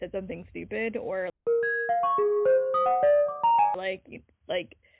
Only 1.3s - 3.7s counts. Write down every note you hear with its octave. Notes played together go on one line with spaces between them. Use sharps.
A#4
G#6
F5
C#6
G#4
C5
D#6
F#5
D5
D6
A#5
G#5